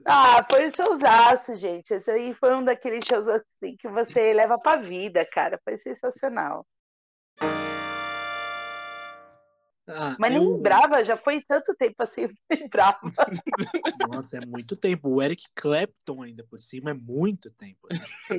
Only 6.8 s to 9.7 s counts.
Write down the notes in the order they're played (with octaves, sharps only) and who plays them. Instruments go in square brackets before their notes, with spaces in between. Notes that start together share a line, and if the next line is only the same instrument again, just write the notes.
[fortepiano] F#2 D#3 G#3 [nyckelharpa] D5 F5